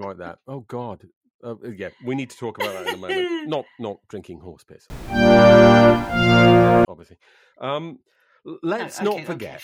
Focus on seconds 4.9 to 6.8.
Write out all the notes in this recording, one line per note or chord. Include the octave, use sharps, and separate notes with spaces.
A#2 G3 A#3 D4 G5
A#2 F3 A#3 F5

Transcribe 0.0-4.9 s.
like that. Oh God. Uh, yeah, we need to talk about that in a moment. not not drinking horse piss,